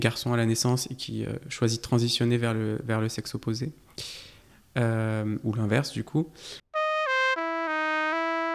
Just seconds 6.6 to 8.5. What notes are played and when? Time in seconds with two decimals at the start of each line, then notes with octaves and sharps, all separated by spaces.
6.75 D#5
7.07 C5
7.36 E4
7.67 D#4
8.13 E4